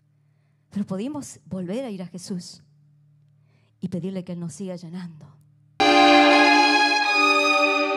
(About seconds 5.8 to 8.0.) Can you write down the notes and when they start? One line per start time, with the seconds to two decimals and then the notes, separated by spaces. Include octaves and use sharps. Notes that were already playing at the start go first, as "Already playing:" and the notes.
Already playing: D4 F4 G#4 G5
6.30 G#5
7.04 D4 G4 D#6